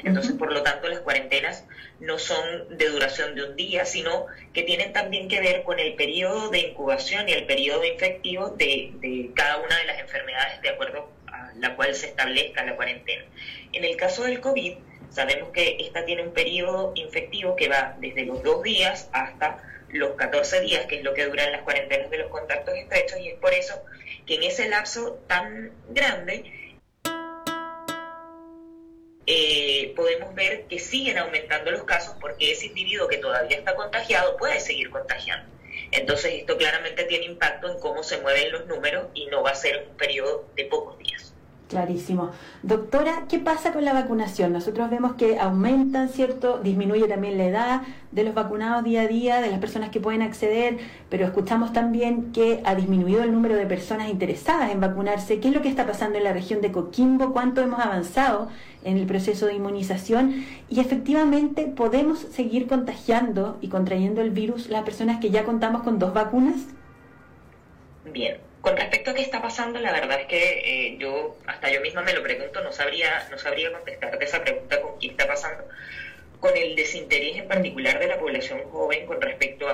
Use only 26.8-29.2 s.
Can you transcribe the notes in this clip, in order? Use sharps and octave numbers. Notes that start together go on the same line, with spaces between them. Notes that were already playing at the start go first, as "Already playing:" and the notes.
E4
E4
E4